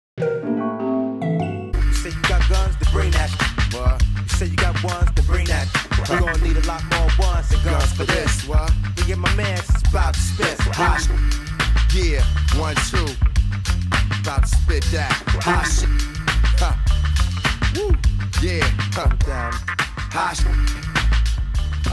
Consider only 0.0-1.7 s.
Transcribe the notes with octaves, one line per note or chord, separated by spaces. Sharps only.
B2 D#3 A#4
A2 A#3 D4 G4
B4 E5 G5 C#6
C4 G4
D3 E3 E5
G2 F#4 F5 E7